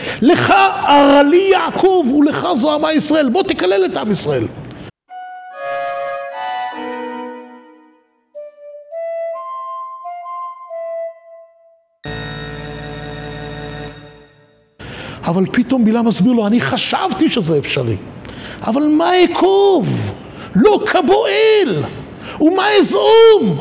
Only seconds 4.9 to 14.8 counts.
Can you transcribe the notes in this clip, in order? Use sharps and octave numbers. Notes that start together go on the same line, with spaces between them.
F#5
C#5 D#5 F5
F#5 A5 B5
B3 D#4 A#4 B4
D5
E5
C6
F5
C6
E5
A1 D3 A#6